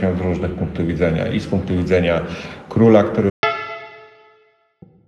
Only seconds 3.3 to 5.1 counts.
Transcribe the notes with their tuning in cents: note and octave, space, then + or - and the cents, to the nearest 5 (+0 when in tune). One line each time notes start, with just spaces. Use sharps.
A4 -35 E5 +40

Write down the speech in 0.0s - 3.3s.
ją z różnych punktów widzenia. I z punktu widzenia króla, który